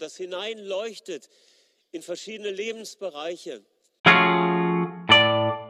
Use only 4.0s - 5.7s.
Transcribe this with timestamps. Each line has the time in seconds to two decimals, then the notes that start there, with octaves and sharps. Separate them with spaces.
4.06 F3 A3 C#4 F4 F#4 G#4
5.09 A2 A4 D5